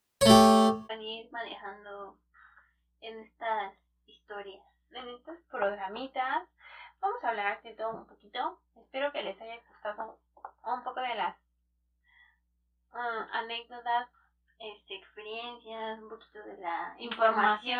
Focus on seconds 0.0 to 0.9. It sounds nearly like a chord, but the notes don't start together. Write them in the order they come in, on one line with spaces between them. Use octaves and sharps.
C#5 A3 G4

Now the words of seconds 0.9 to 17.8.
venir manejando en estas historias. en estos programitas. Vamos a hablar de todo un poquito. Espero que les haya gustado un poco de las mm, anécdotas, Este, experiencias, un poquito de la Información.